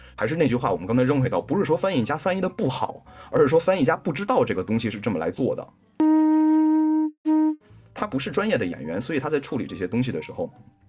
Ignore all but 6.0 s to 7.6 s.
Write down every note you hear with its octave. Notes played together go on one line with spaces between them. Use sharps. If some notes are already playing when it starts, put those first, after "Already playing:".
Already playing: D#4
D#4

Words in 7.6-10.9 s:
他不是专业的演员，所以他在处理这些东西的时候，